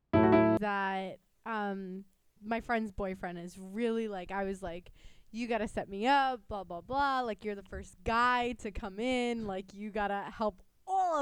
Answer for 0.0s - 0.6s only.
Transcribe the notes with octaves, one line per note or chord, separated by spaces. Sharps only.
A2 F#3 A3 E4
F#4
E4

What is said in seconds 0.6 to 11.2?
that um my friend's boyfriend is really like I was like you got to set me up blah blah blah like you're the first guy to come in like you got to help all